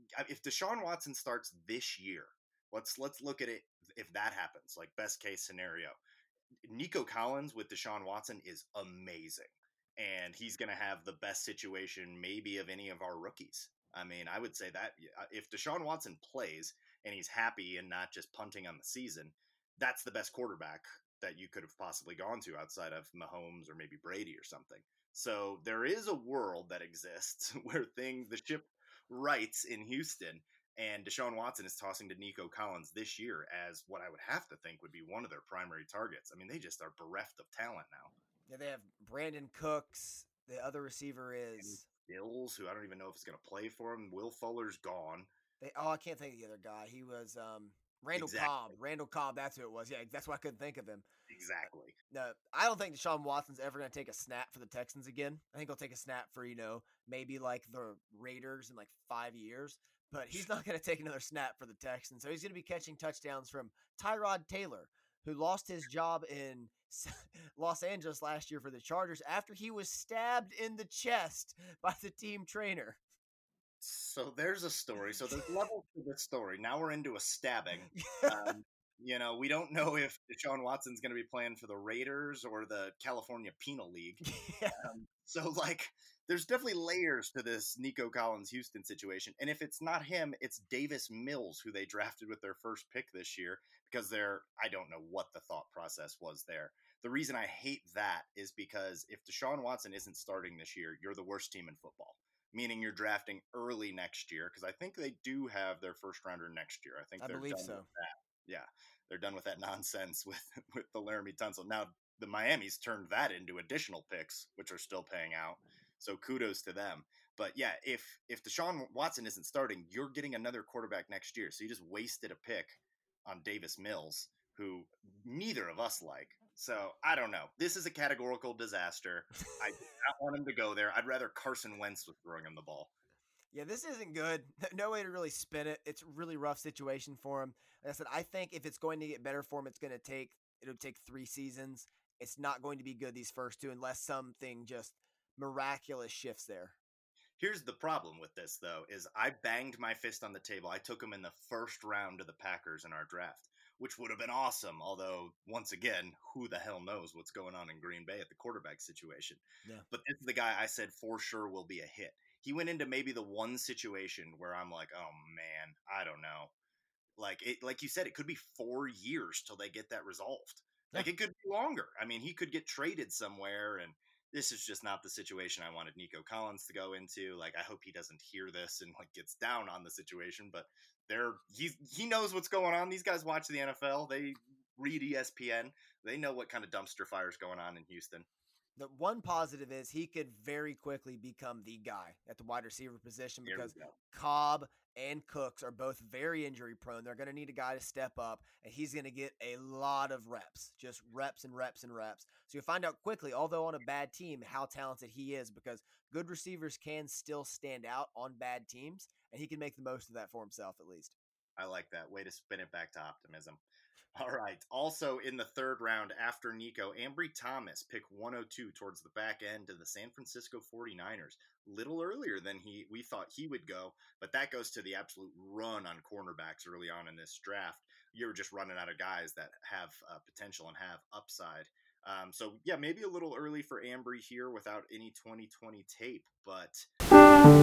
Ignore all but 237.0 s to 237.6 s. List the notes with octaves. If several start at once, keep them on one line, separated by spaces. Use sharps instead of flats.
D4 G4
D3